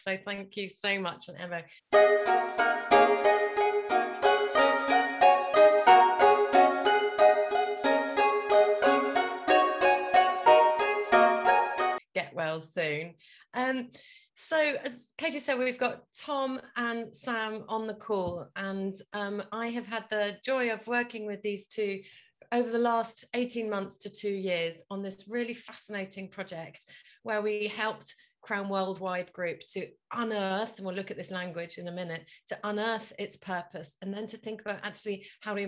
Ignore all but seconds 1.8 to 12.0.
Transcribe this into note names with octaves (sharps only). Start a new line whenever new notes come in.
G#4 D#5 F#5
A#3 F#4 A#4
A#3 D#4 A#4 F#5
A#3 D#4 G#4 C#5
G#4 D#5 F#5
G#4 F#5
A#3 D#4 F#4
C#4 G#4 F#5
C#4 A#4 D#5
C#4 A#4 F#5
F#4 C#5 G#5
D#4 G#4 D#5
A#3 F#4 A#4 F#5
G#4 C#5 F#5
C#4 F#4 D#5
G#4 F#5
D#4 G#4 F#5
G#4 F#5
C#4 A#4 D#5
G#4 C#5 G#5
G#4 D#5 F#5
C#4 G#4 C#5 F#5
F#4 A#4 F#5
D#4 F#4 C#5
F#4 C#5 G#5
F#4 C#5 F#5
D#4 F#4 A#4
G#4 C#5 G#5
A#3 F#4 A#4 D#5
F#4 A#4 C#5 G#5
F#4 D#5 F#5